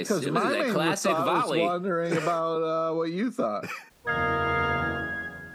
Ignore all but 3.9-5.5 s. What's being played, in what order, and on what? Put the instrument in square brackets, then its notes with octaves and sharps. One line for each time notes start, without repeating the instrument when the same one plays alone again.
[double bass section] F#1 E2 [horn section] A#4 D#5 F5 [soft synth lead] G#6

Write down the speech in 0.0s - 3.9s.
Because It was my a main classic thought was wondering about uh, what you thought.